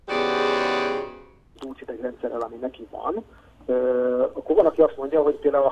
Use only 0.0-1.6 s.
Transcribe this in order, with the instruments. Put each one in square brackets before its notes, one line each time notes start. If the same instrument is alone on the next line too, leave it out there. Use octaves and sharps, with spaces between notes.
[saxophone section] E2 G#2 C#3 F#4 G4 D5